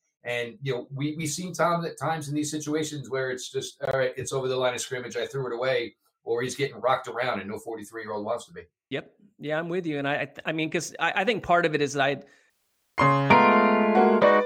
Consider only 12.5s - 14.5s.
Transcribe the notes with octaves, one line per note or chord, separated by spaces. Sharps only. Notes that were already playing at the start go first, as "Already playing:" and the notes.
C#3 C6 C7
G#3 A3 B3 F4 A#5 D7
A#3 F#4
G#3 D#4 F#4 B4 D5